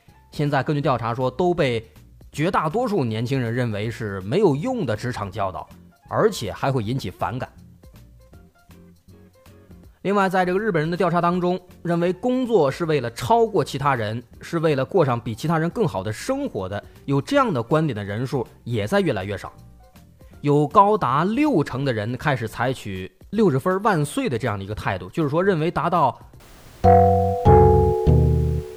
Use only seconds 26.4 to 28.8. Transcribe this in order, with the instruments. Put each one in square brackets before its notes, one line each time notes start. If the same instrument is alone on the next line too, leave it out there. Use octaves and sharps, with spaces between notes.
[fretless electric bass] F#2 [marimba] B4 F5 F#5
[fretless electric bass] C#2 F#2 C3 [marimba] F#4 A4 G#5
[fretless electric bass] D#2 B2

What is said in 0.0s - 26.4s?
现在根据调查说，都被绝大多数年轻人认为是没有用的职场教导，而且还会引起反感。另外，在这个日本人的调查当中，认为工作是为了超过其他人，是为了过上比其他人更好的生活的，有这样的观点的人数也在越来越少。有高达六成的人开始采取“六十分万岁”的这样的一个态度，就是说，认为达到